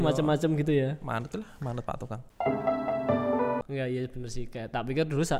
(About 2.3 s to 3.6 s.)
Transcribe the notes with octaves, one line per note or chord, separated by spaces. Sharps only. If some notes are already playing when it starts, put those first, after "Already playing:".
F5
D2 C3 G#3 E5
E5
E5
C2 B2 A3 D5
A4
B4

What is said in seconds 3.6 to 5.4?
Enggak, iya bener sih. Kayak tak pikir dulu